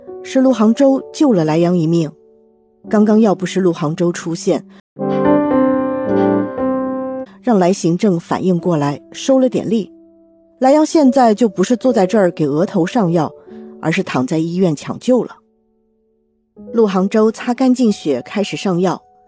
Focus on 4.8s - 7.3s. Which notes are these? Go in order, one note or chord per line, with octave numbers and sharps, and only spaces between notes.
D3 G3 C4 G4 C5
D4
C4
A2 G3 D4 G4
C4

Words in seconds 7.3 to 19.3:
让来行正反应过来收了点力，莱阳现在就不是坐在这儿给额头上药，而是躺在医院抢救了。陆杭州擦干净血，开始上药，